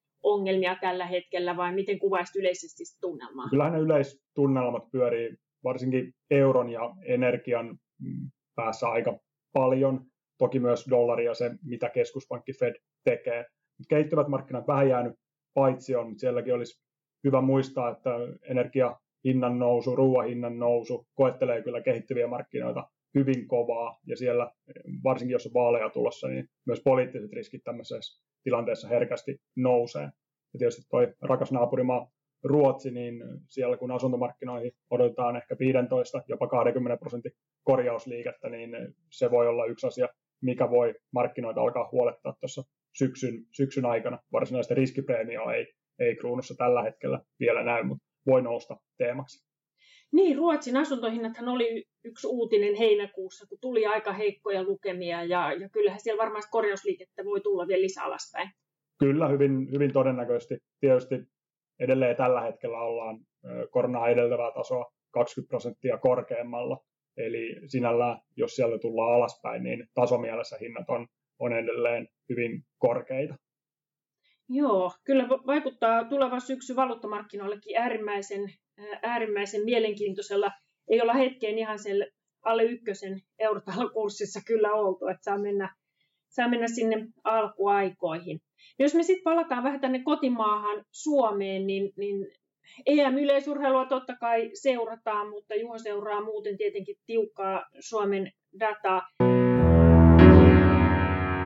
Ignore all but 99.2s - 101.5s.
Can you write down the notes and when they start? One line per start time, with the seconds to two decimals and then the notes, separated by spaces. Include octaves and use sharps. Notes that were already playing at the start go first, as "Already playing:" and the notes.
Already playing: B2 F#3 B3
99.59 E2
100.19 F#2 D3 F#3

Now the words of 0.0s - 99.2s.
ongelmia tällä hetkellä vai miten kuvaisit yleisesti tunnelmaa? Kyllähän ne yleistunnelmat pyörii varsinkin euron ja energian päässä aika paljon. Toki myös dollaria se, mitä keskuspankki Fed tekee. Kehittyvät markkinat vähän jäänyt paitsi on. Sielläkin olisi hyvä muistaa, että energia hinnan nousu, ruoan hinnan nousu koettelee kyllä kehittyviä markkinoita hyvin kovaa, ja siellä, varsinkin jos on vaaleja tulossa, niin myös poliittiset riskit tämmöisessä tilanteessa herkästi nousee. Ja tietysti toi rakas naapurimaa Ruotsi, niin siellä kun asuntomarkkinoihin odotetaan ehkä 15, jopa 20 prosentin korjausliikettä, niin se voi olla yksi asia, mikä voi markkinoita alkaa huolettaa tuossa syksyn, syksyn aikana. Varsinaista riskipreemioa ei, ei kruunussa tällä hetkellä vielä näy, mutta voi nousta teemaksi. Niin, Ruotsin asuntohinnathan oli yksi uutinen heinäkuussa, kun tuli aika heikkoja lukemia, ja, ja kyllähän siellä varmaan korjausliikettä voi tulla vielä lisää alaspäin. Kyllä, hyvin, hyvin todennäköisesti. Tietysti edelleen tällä hetkellä ollaan koronaa edeltävää tasoa 20 prosenttia korkeammalla. Eli sinällään, jos siellä tullaan alaspäin, niin tasomielessä hinnat on, on edelleen hyvin korkeita. Joo, kyllä vaikuttaa tuleva syksy valuuttamarkkinoillekin äärimmäisen, äärimmäisen mielenkiintoisella. Ei olla hetkeen ihan siellä alle ykkösen eurotalkurssissa kyllä oltu, että saa mennä, saa mennä sinne alkuaikoihin. Jos me sitten palataan vähän tänne kotimaahan Suomeen, niin, niin EM-yleisurheilua totta kai seurataan, mutta Juho seuraa muuten tietenkin tiukkaa Suomen dataa.